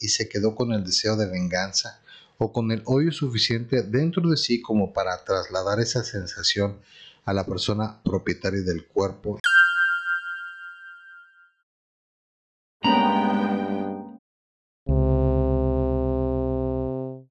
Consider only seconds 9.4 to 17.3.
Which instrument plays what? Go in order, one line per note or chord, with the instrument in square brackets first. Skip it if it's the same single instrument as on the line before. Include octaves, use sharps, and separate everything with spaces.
[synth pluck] F6 G6
[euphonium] G2 [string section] G#3 B3 G5 [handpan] A#3 C#4 [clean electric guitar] A#5 B5
[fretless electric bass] C#2 [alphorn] C3